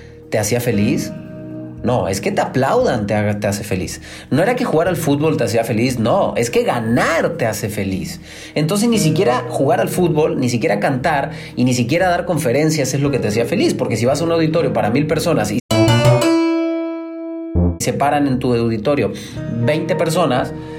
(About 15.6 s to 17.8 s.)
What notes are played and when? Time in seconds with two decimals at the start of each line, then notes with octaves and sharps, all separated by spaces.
15.71 A2 E4
15.87 A#2 D4
16.04 B2 D#4
16.21 E4
17.55 F2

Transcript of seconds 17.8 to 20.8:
se paran en tu auditorio 20 personas,